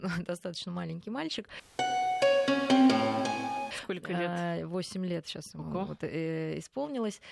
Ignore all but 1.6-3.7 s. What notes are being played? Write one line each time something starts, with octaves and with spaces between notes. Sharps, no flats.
F#5
C#5
C#4
C4
A2
G#5